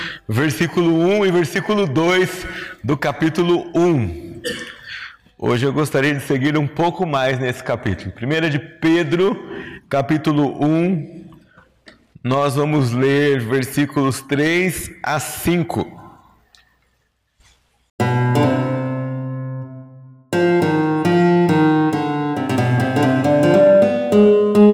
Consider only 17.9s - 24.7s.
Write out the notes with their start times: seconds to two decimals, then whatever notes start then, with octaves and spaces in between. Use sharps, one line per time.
18.00 B2
18.35 D3
18.43 C3
20.33 F3
20.62 D#3
21.05 F3
21.49 D#3
21.93 D3
22.36 C3
22.49 C3
22.58 B2
22.80 C3
22.96 D3
23.03 C3
23.24 D3
23.43 F3
23.54 G3
23.82 B3
24.12 G#3
24.55 G#3